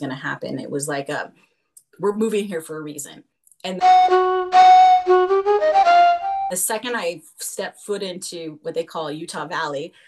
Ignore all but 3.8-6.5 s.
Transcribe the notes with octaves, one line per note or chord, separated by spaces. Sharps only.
F#5
F#4
F#5
F#4
G4
G#4
D#5
G5
F5
G5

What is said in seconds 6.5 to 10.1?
the second I stepped foot into what they call Utah Valley